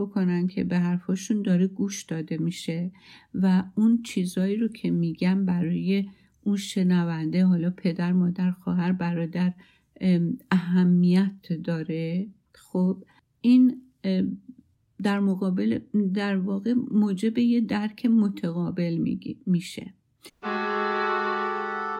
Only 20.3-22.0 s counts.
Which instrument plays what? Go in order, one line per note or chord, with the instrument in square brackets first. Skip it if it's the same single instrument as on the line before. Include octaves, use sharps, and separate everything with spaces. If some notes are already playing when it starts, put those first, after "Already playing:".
[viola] G#3 F#4 [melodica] G4 A4 F#5